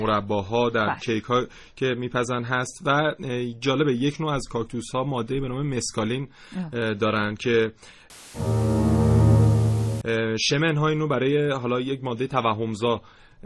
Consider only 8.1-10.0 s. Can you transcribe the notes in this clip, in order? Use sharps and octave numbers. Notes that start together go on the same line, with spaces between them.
D#2 A2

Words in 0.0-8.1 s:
مرباها در بله. کیک ها که میپزن هست و جالبه یک نوع از کاکتوس ها ماده به نام مسکالین دارن که